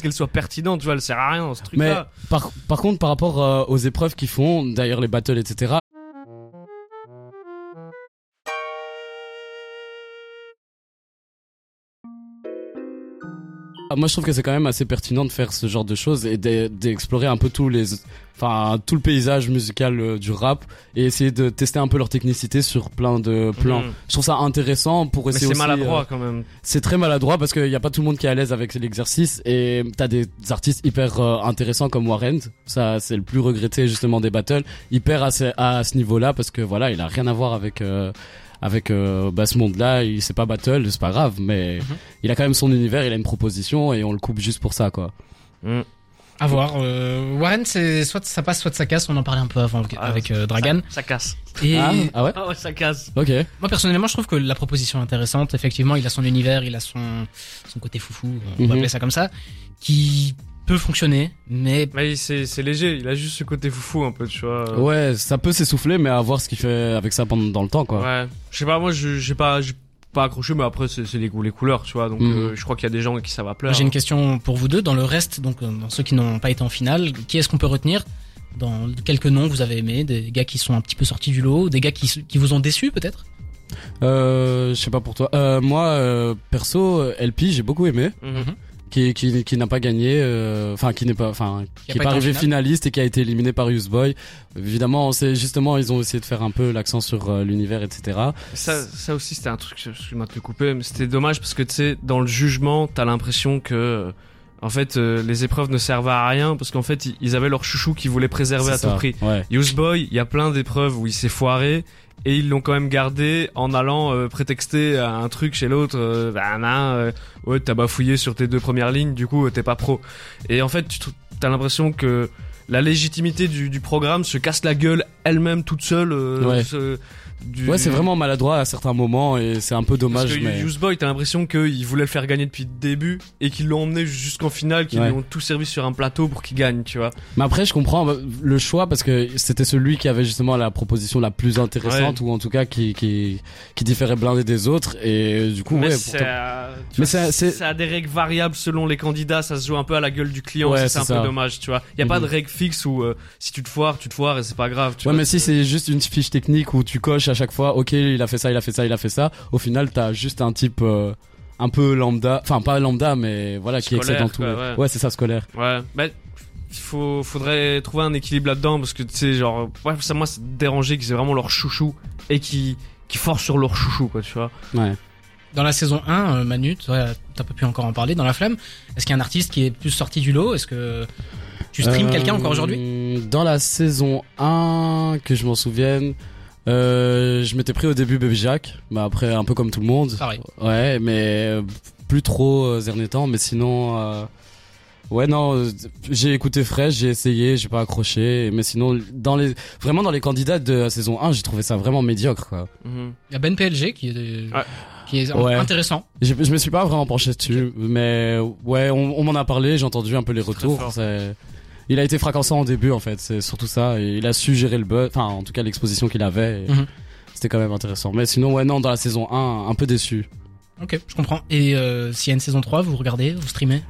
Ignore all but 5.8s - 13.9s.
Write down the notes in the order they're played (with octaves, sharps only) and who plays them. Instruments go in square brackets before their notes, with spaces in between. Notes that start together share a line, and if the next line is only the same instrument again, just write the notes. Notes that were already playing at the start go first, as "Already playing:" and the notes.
[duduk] D#4
C#4
A#2
F3
G#4
A4
B2
G4
F4
E3
B4
[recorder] A#4 [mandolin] D#5 G5 C#6
[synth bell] A#3
E4 F#4 A4 B4 C5 D#5
C4 D#4 F4 F#4 B4 C5
D#3 F3 D#4 D#6 F#6
F4 A#5 F#7 G7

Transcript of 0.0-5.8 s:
qu'elle soit pertinente, tu vois, elle sert à rien ce Mais truc-là. par, par contre, par rapport euh, aux épreuves qu'ils font, d'ailleurs les battles, etc.